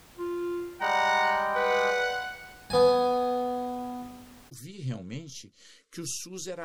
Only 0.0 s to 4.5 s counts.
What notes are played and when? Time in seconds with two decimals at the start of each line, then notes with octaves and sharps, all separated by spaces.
0.17 F4
0.81 G3 G#3 F#5 G5 A#5
1.56 B4 F#5
2.70 B3 G#5